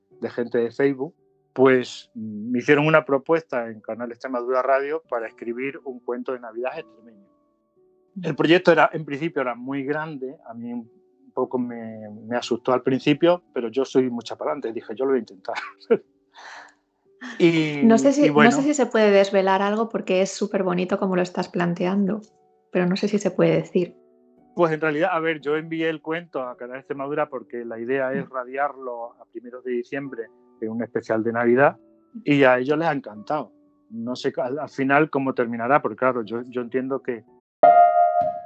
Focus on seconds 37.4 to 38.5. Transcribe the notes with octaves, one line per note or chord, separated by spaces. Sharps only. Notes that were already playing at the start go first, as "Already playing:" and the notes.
D#5 F5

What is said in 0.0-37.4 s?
de gente de Facebook, pues me hicieron una propuesta en Canal Extremadura Radio para escribir un cuento de Navidad extremeño. El proyecto era, en principio era muy grande, a mí poco me, me, asustó al principio, pero yo soy mucha para adelante, dije, yo lo voy a intentar. y, no, sé si, bueno, no sé si se puede desvelar algo porque es súper bonito como lo estás planteando, pero no sé si se puede decir. Pues en realidad, a ver, yo envié el cuento a Canal Extremadura porque la idea es radiarlo a primeros de diciembre en un especial de Navidad y a ellos les ha encantado. No sé al, al final cómo terminará, porque claro, yo, yo entiendo que